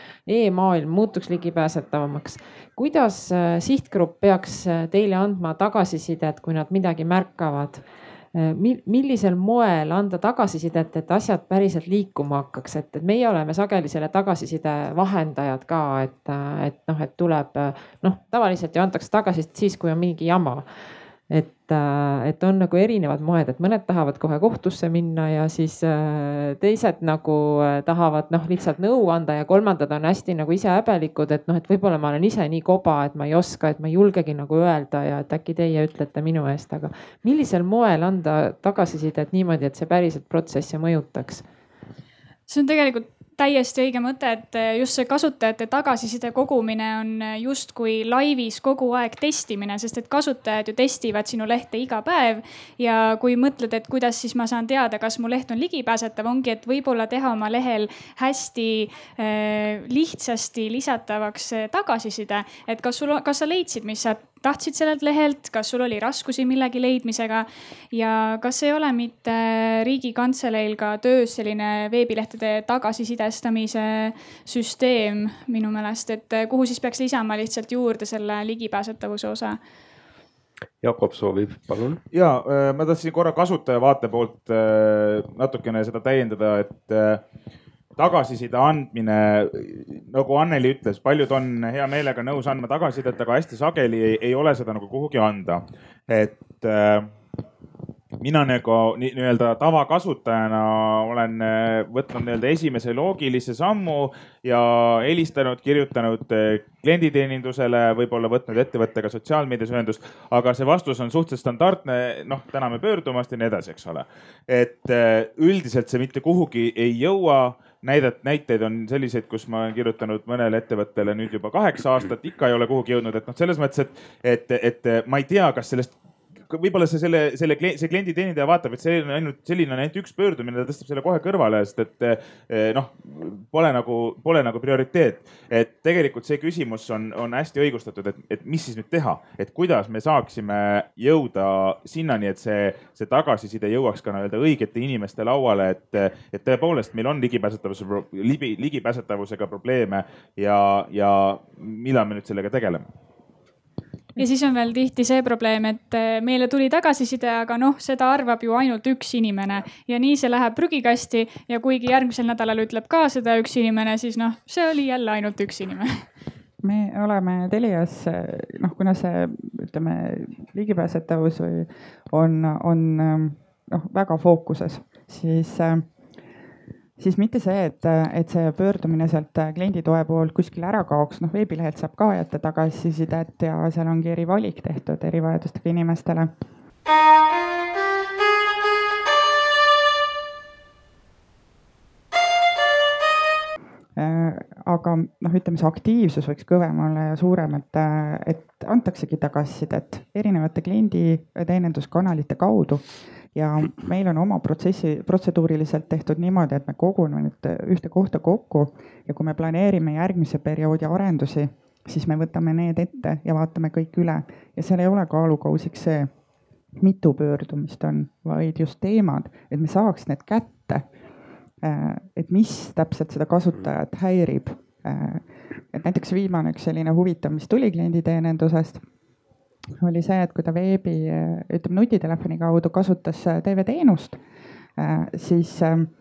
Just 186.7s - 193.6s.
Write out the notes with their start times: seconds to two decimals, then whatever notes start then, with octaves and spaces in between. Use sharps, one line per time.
186.86 D#4
187.30 F4
187.74 G4
188.18 G#4
188.61 G#4
189.06 D5
192.13 F5
192.57 D5
193.00 D#5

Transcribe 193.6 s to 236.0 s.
aga noh, ütleme see aktiivsus võiks kõvem olla ja suurem, et, et antaksegi tagasisidet erinevate klienditeeninduskanalite kaudu ja meil on oma protsessi, protseduuriliselt tehtud niimoodi, et me koguneme nüüd ühte kohta kokku ja kui me planeerime järgmise perioodi arendusi siis me võtame need ette ja vaatame kõik üle ja seal ei ole kaalukausiks see, mitu pöördumist on, vaid just teemad, et me saaks need kätte. Äh, et mis täpselt seda kasutajat häirib. Äh, et näiteks viimane üks selline huvitav, mis tuli klienditeenindusest, oli see, et kui ta veebi, ütleme nutitelefoni kaudu kasutas TV-teenust, äh, siis